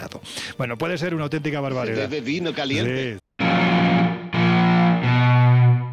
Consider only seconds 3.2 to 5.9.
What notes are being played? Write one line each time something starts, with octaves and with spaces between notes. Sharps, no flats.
F3 F#3 A#3 C#4
F3 A#3
B2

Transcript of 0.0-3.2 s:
lado. Bueno, puede ser una auténtica barbaridad. bebe vino caliente.